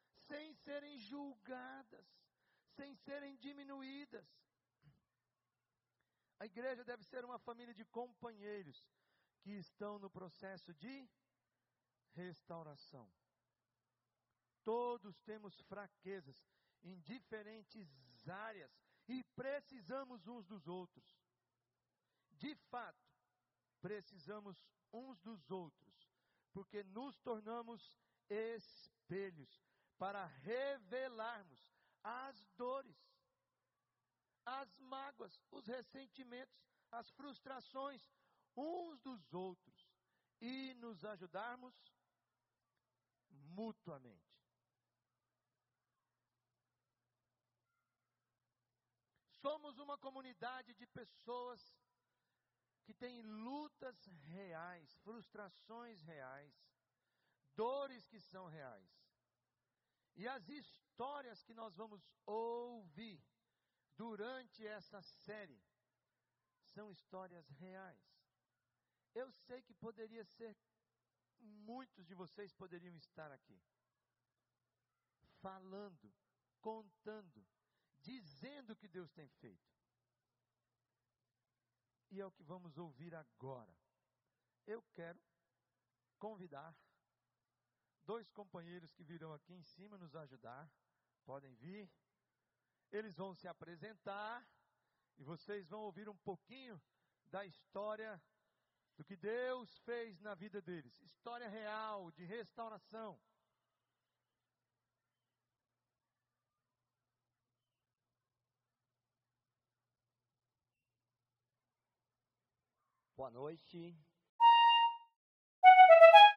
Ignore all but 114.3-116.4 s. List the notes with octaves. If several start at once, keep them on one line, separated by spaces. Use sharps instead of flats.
A#5
F#5
F#5
E5
E5
G#5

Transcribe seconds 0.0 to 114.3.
sem serem julgadas, sem serem diminuídas. A igreja deve ser uma família de companheiros que estão no processo de restauração. Todos temos fraquezas em diferentes áreas e precisamos uns dos outros. De fato, precisamos uns dos outros, porque nos tornamos espelhos para revelarmos as dores, as mágoas, os ressentimentos, as frustrações uns dos outros e nos ajudarmos mutuamente. Somos uma comunidade de pessoas que tem lutas reais, frustrações reais, dores que são reais. E as histórias que nós vamos ouvir durante essa série são histórias reais. Eu sei que poderia ser, muitos de vocês poderiam estar aqui, falando, contando, dizendo o que Deus tem feito. E é o que vamos ouvir agora. Eu quero convidar dois companheiros que virão aqui em cima nos ajudar. Podem vir. Eles vão se apresentar e vocês vão ouvir um pouquinho da história do que Deus fez na vida deles. História real de restauração. Boa noite,